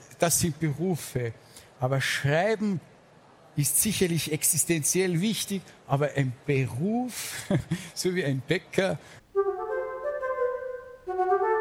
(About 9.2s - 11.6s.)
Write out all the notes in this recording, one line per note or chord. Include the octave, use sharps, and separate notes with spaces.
G4
F#4
A4
C5
D5
C5
B4
F#4
F#4
G4
A4